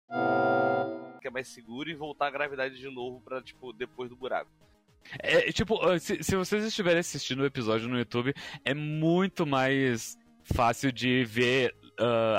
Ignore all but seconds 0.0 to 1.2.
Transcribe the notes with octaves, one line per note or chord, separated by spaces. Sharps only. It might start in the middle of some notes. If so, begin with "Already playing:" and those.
A2 C3 B3 F5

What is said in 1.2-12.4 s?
que é mais seguro e voltar a gravidade de novo para tipo depois do buraco. É, tipo, se, se vocês estiverem assistindo o episódio no YouTube, é muito mais fácil de ver uh,